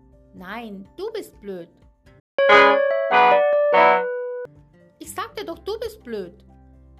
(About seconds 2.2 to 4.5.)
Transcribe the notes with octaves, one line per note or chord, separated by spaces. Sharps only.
C#5
G#3 C#4 G#4 B4 D5
C#5
E5
F#3 B3 D4 G#4 B4 F#5
D5
D5
F#3 B3 E4 B4